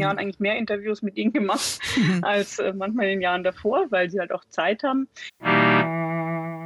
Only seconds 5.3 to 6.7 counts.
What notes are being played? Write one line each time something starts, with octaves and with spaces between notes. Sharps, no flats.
B2 E3 G3 A#3 D#4 G4